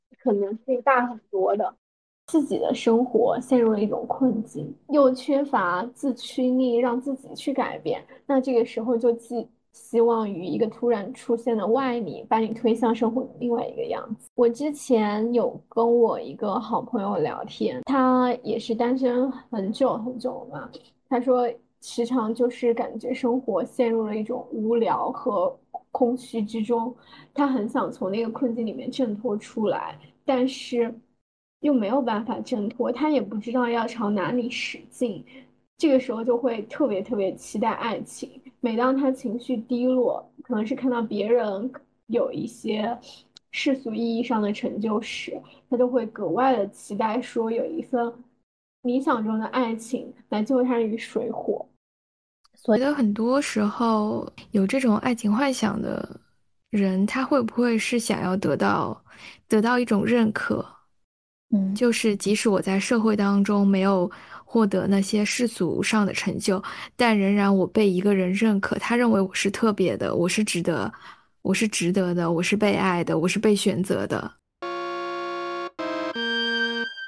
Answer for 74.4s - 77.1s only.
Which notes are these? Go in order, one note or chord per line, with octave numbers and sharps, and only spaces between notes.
F4 C#5
D#4 E4 C5
A#3 G6